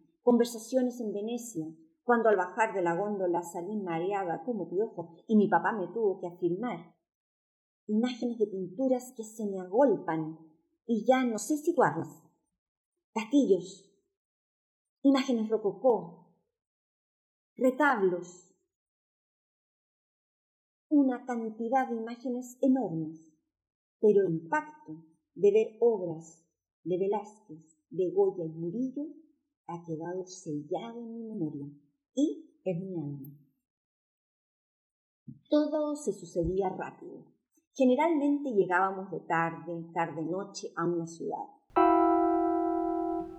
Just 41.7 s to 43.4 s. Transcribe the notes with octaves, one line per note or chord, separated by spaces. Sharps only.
E4 F#4 F5 G5 B5 E6